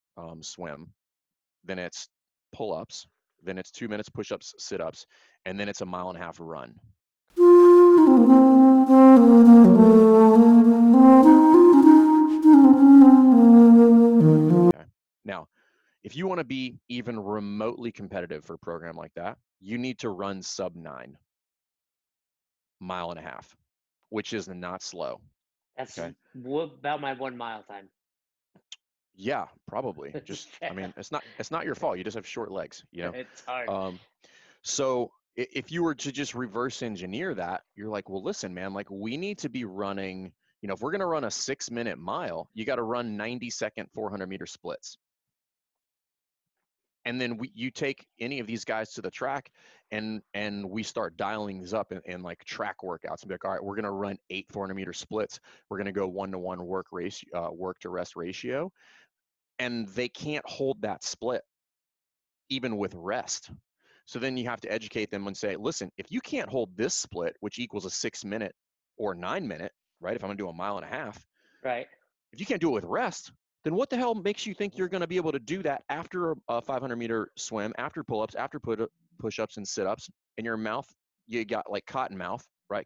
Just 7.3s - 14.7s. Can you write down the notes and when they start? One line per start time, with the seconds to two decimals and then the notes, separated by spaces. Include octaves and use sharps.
7.38 F4
7.98 D#4
8.07 C4
8.17 A#3
8.27 C4
8.87 C4
9.17 A#3
9.46 A#3
9.65 F#3
9.75 A3
10.36 A#3
10.65 A#3
10.94 C4
11.24 D#4
11.54 F4
11.73 C#4
11.84 D#4
12.43 D#4
12.54 C#4
12.64 C4
12.75 C#4
13.02 C4
13.32 A#3
14.21 D#3
14.50 F3